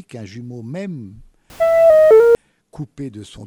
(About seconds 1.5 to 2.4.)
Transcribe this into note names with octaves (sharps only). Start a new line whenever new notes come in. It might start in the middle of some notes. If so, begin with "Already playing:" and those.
E5
D#5
A4
A#4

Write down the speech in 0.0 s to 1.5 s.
qu'un jumeau, même